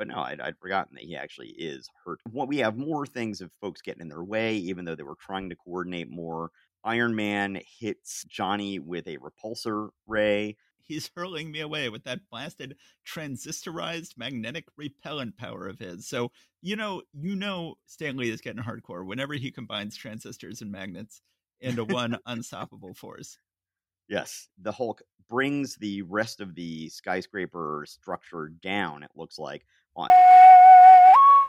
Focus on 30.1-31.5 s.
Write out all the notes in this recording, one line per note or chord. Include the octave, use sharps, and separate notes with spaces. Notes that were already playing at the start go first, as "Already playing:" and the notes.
Already playing: F#5
C#6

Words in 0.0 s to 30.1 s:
But no, I'd, I'd, forgotten that he actually is hurt. What we have more things of folks getting in their way, even though they were trying to coordinate more. Iron Man hits Johnny with a repulsor ray. He's hurling me away with that blasted transistorized magnetic repellent power of his. So, you know, you know Stan Lee is getting hardcore whenever he combines transistors and magnets into one unstoppable force. Yes, the Hulk brings the rest of the skyscraper structure down, it looks like, uh,